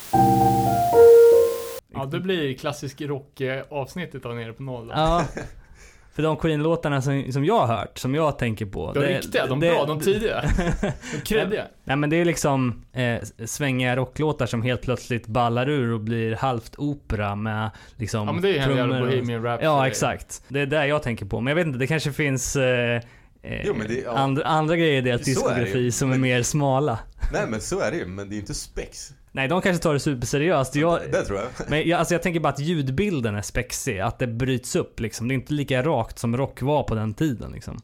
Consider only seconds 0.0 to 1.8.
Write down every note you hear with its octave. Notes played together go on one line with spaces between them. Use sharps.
C2 A#2 A#3 G5
G5
F5
A#4
C5